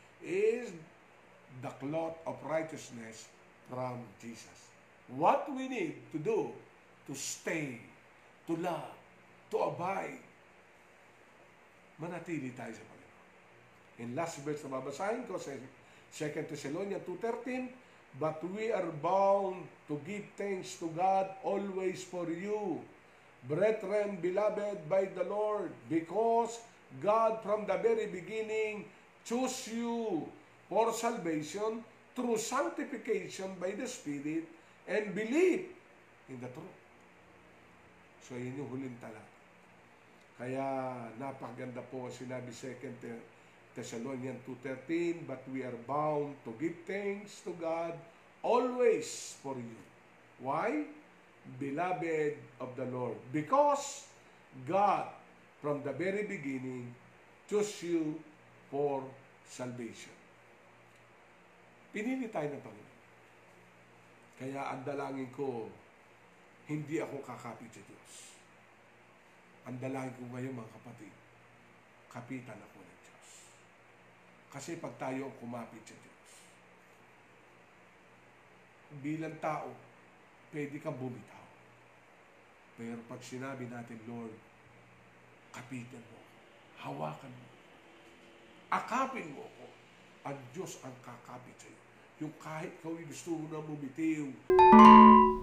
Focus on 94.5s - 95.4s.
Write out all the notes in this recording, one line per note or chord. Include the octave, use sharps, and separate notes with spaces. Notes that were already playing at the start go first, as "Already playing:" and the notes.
Already playing: F#4
A5
A3
C6
B5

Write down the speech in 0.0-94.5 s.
is the cloth of righteousness from Jesus. What we need to do to stay, to love, to abide manatili tayo sa Panginoon. In last verse na babasahin ko sa 2 Thessalonians 2.13, But we are bound to give thanks to God always for you, brethren beloved by the Lord, because God from the very beginning chose you for salvation through sanctification by the Spirit and belief in the truth. So, yun yung huling talata. Kaya napakaganda po sinabi 2 Thessalonians 2.13, But we are bound to give thanks to God always for you. Why? Beloved of the Lord. Because God, from the very beginning, chose you for salvation. Pinili tayo ng Panginoon. Kaya ang dalangin ko, hindi ako kakapit sa Diyos. Ang dalangin ko ngayon mga kapatid, kapitan ako ng Diyos. Kasi pag tayo kumapit sa Diyos, bilang tao, pwede kang bumitaw. Pero pag sinabi natin, Lord, kapitan mo, hawakan mo, akapin mo ako, ang Diyos ang kakapit sa iyo. Yung kahit ikaw gusto mo na bumitiw,